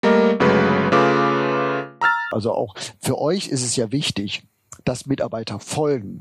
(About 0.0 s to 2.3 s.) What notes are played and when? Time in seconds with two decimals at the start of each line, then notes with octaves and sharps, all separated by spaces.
0.03 G3 A3 A#3 A#4 D#5
0.40 G1 C#3 F#3 G#3 A3 B4
0.92 C#3 A3 F4 B4 D6
2.01 A#5 E6 F6 A6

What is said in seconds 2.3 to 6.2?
Also auch für euch ist es ja wichtig, dass Mitarbeiter folgen.